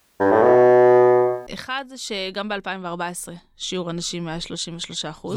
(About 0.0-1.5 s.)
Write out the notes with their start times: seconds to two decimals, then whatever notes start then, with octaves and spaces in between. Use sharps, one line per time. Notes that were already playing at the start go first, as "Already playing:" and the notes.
0.20 G2
0.31 A2
0.43 B2